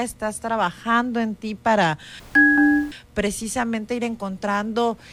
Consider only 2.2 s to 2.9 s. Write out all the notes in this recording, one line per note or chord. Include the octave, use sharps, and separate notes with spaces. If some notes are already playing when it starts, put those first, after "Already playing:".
D4 G#6
D4